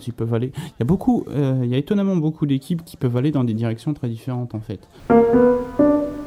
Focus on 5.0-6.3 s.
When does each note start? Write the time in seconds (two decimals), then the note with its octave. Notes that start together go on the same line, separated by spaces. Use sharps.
5.10 A#3
5.33 B3
5.79 D4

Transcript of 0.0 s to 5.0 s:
Ils peuvent aller. Il y a beaucoup, euh, il y a étonnamment beaucoup d'équipes qui peuvent aller dans des directions très différentes en fait.